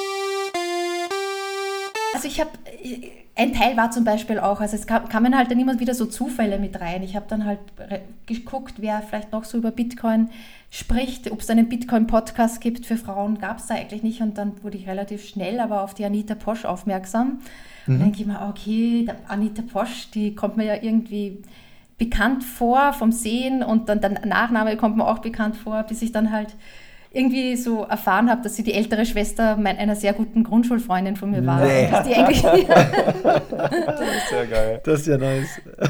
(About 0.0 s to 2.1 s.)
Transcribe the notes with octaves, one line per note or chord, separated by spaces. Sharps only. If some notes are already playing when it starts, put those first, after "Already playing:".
Already playing: G4 G5
F4 F5
G4 G5
A4 A5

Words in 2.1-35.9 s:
also ich habe, ein Teil war zum Beispiel auch, also es kam, kamen halt dann immer wieder so Zufälle mit rein. Ich habe dann halt geguckt, wer vielleicht noch so über Bitcoin spricht, ob es einen Bitcoin-Podcast gibt für Frauen, gab es da eigentlich nicht. Und dann wurde ich relativ schnell aber auf die Anita Posch aufmerksam. Mhm. Und dann denke ich mir, okay, Anita Posch, die kommt mir ja irgendwie bekannt vor vom Sehen und dann der Nachname kommt mir auch bekannt vor, bis ich dann halt irgendwie so erfahren habe, dass sie die ältere Schwester einer sehr guten Grundschulfreundin von mir war. Nee. das ist ja geil. Das ist ja nice.